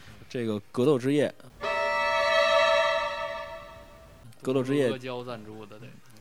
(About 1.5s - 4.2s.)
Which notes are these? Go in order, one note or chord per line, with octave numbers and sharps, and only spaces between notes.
D5 E5 A#5 C#6